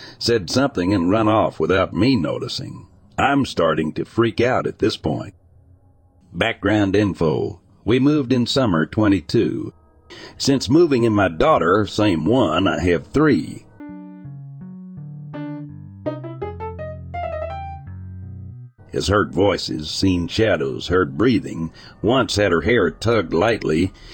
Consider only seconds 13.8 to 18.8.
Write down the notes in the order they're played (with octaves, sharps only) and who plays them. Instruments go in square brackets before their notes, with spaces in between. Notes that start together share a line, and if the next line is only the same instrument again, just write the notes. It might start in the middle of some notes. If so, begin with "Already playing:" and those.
Already playing: [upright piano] D4
[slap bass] F#3
C#3
F#3
D3
[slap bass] D#3 [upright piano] D4
[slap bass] G2
[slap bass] C3 [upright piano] D#4
[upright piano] E4
[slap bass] F2 [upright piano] G#4
[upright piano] A4
[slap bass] C3 [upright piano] D#5
[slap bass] E2 [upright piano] F5
[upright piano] E5
D#5
E5
[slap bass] C#3 [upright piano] G5
[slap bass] F#2
B2